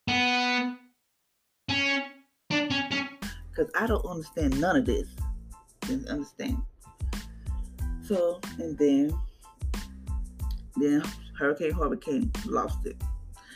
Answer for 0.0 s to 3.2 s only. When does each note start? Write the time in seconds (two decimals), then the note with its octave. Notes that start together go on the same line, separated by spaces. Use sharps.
0.08 B3
1.70 C#4
2.51 D4
2.71 C#4
2.92 C#4